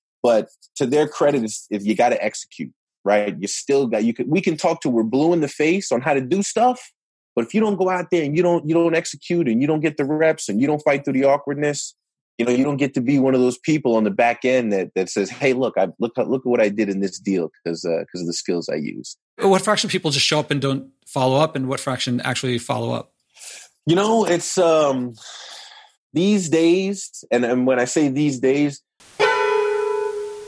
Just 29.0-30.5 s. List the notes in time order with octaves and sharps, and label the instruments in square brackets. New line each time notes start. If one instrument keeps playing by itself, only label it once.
[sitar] G#4 A4 B4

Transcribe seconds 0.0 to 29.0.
But to their credit, is you got to execute, right? You still got you can we can talk to we're blue in the face on how to do stuff, but if you don't go out there and you don't you don't execute and you don't get the reps and you don't fight through the awkwardness, you know, you don't get to be one of those people on the back end that, that says, "Hey, look, I look look at what I did in this deal because because uh, of the skills I use." What fraction of people just show up and don't follow up, and what fraction actually follow up? You know, it's um, these days, and, and when I say these days,